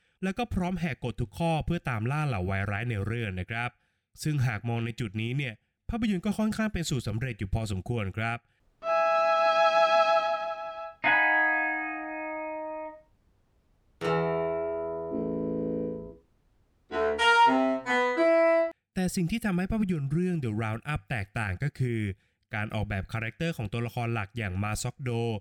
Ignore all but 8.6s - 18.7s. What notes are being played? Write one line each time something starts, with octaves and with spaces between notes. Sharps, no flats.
E5 G#5
D#4 F5 F#5 G#5 B5
E2 E3
A1
D2
A#4
C3
B3
E4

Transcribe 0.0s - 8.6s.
แล้วก็พร้อมแหกกฎทุกข้อเพื่อตามล่าเหล่าวายร้ายในเรื่องนะครับซึ่งหากมองในจุดนี้เนี่ยภาพยนตร์ก็ค่อนข้างเป็นสูตรสำเร็จอยู่พอสมควรครับ